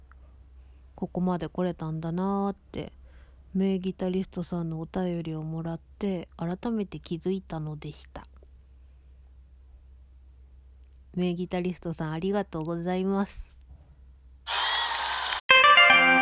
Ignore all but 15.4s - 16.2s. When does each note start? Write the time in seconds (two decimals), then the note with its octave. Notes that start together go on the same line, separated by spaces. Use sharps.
15.51 C5
15.64 D5
15.77 F5
15.90 F3 C4 G5